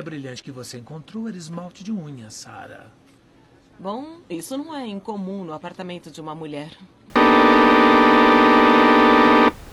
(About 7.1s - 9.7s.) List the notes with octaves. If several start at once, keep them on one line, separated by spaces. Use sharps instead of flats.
A#3 B3 D4 D#4 G4 A4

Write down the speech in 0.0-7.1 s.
brilhante que você encontrou era esmalte de unha, Sarah. Bom, isso não é incomum no apartamento de uma mulher.